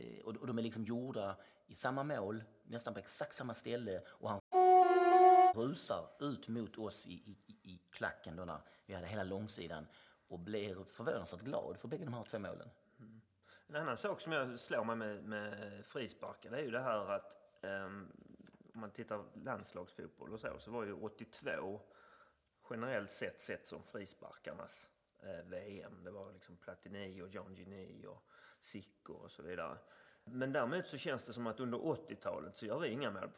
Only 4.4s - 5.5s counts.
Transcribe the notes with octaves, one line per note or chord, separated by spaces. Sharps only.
F#4
F4
F#4